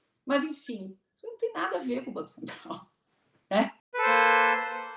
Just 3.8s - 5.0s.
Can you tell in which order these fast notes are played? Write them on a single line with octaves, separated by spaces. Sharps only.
B4 A4 C5 A#3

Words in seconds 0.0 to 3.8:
Mas, enfim, isso não tem nada a ver com o Banco Central. Né?